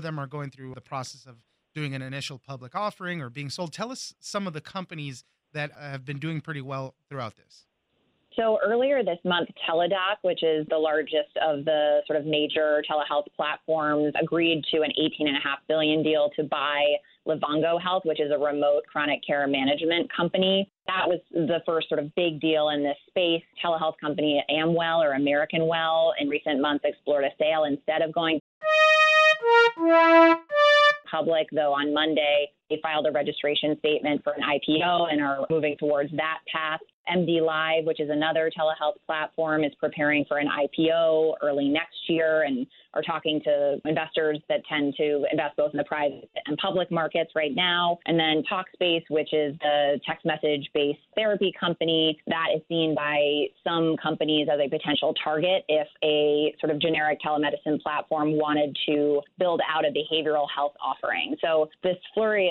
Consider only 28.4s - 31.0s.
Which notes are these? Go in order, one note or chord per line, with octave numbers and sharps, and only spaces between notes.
D#5
A#4
E4
D5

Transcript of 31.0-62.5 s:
public, though on Monday they filed a registration statement for an IPO and are moving towards that path. MD Live, which is another telehealth platform, is preparing for an IPO early next year. And are talking to investors that tend to invest both in the private and public markets right now. And then Talkspace, which is the text message based therapy company that is seen by some companies as a potential target if a sort of generic telemedicine platform wanted to build out a behavioral health offering. So this flurry